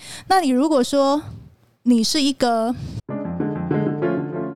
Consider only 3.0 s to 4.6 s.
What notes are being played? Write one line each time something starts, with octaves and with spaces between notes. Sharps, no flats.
C#3 G#3 D4
F2
D3 G#3
F2
D3 G#3
D3
F3 A3 C#4 F4
D3
F3 A3 C#4 F4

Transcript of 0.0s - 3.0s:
那你如果说你是一个